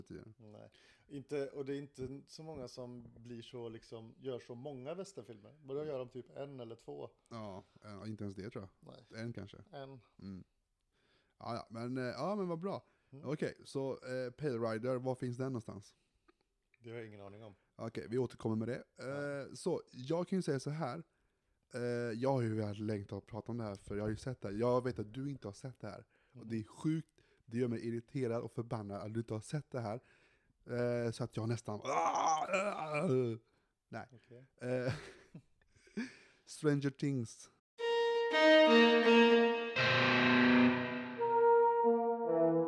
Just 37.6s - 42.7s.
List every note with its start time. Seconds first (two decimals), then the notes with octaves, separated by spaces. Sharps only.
37.80 A#4
38.32 D#4
38.69 A#3
39.04 A#3
39.76 B2 C5
41.19 A#4
41.83 A#3
42.26 E3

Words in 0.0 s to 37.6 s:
tiden. Nej, inte, och det är inte så många som blir så liksom, gör så många västernfilmer. Men då gör de typ en eller två. Ja, ja, inte ens det tror jag. Nej, En kanske. en. Mm. Ja, ja, men, eh, ja, men vad bra. Mm. Okej, så eh, Pale Rider, var finns den någonstans? Det har jag ingen aning om. Okej, vi återkommer med det. Eh, så, jag kan ju säga så här. Eh, jag har ju längtat att prata om det här, för jag har ju sett det här. Jag vet att du inte har sett det här. Och det är sjukt, det gör mig irriterad och förbannad att du inte har sett det här. Eh, så att jag nästan... Nej. Okej. Eh, Stranger Things,